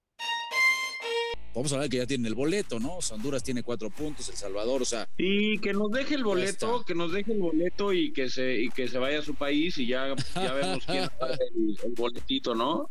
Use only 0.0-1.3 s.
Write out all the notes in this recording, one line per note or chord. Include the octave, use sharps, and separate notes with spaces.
A#5
C6
A#4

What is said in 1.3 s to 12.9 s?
vamos a hablar que ya tiene el boleto, ¿no? Honduras tiene cuatro puntos, El Salvador, o sea. Y que nos deje el boleto, que nos deje el boleto y que se, y que se vaya a su país y ya, ya vemos quién el, el, boletito, ¿no?